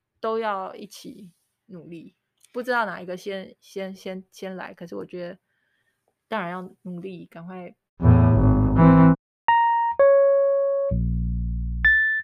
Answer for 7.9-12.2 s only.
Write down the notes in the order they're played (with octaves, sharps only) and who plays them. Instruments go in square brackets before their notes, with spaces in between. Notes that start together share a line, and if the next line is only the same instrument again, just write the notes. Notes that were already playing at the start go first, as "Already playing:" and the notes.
[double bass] E2 A2
G#1
E3 C4
[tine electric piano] A#5
C#5
A#1
A6